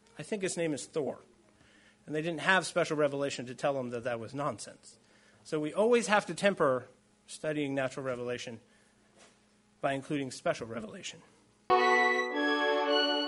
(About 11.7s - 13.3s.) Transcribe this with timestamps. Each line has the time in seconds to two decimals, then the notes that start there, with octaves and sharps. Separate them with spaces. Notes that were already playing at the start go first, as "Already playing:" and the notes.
Already playing: B3 F#4 A4
11.80 B6
12.33 D4 F#4 A4 G#6
12.87 F#6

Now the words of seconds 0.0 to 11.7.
I think his name is Thor. And they didn't have special revelation to tell them that that was nonsense. So we always have to temper studying natural revelation by including special revelation.